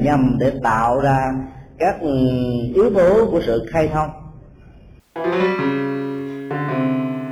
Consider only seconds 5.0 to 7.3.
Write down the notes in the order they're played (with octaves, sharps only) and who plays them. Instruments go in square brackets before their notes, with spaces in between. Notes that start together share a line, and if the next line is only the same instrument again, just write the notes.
[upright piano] E3
F3
F#3
G3
C#3
D3
C3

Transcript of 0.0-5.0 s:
nhằm để tạo ra các yếu tố của sự khai thông.